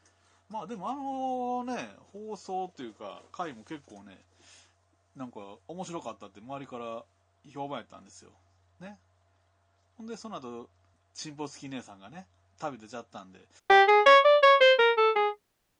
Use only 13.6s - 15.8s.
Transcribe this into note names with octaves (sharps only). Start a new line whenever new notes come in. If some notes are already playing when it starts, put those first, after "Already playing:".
G4
G#4
C#5
D5
C#5
C5
A#4
A4
G#4